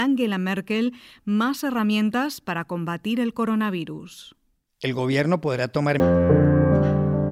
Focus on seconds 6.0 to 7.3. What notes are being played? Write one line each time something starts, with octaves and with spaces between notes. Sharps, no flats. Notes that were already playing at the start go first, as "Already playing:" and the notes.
Already playing: F2 C4
D3
G3
D4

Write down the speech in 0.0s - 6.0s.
Angela Merkel más herramientas para combatir el coronavirus. El gobierno podrá tomar